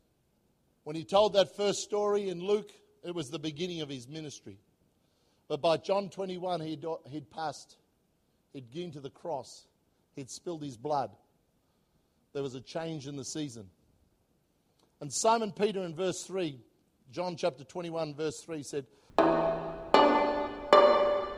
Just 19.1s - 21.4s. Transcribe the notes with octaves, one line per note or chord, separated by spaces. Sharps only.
E3
D4
D5